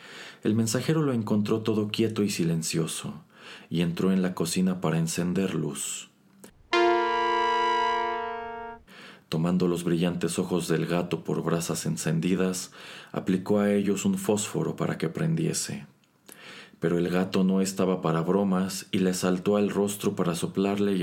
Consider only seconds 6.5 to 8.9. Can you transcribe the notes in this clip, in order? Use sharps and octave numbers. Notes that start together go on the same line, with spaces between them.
A#3 F4 A4 B5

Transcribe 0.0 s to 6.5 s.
El mensajero lo encontró todo quieto y silencioso, y entró en la cocina para encender luz.